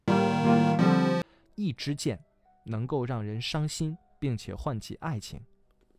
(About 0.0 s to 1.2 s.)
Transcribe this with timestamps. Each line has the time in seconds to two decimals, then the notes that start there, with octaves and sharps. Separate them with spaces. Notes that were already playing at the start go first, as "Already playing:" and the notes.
0.08 A2 D#3 G3 A#3 F4
0.43 A2 G3 A#3 F4
0.79 D3 F3 G3 C4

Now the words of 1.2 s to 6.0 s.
一支箭能够让人伤心，并且唤起爱情。